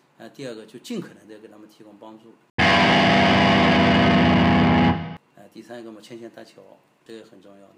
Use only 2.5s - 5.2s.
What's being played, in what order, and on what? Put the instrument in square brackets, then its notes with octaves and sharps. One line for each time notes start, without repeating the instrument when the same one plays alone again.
[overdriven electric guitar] E2 G2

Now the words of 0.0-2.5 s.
啊，第二个就尽可能的给他们提供帮助。